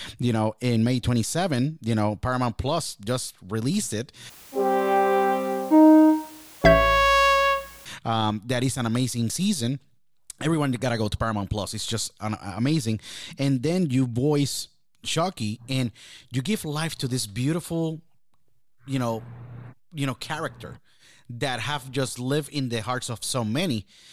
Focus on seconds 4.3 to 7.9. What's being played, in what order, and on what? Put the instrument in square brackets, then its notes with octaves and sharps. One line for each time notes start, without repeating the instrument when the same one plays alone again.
[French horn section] G3 C4 G4
[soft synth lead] D#4
[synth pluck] A1 E5 G6 [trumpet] C#5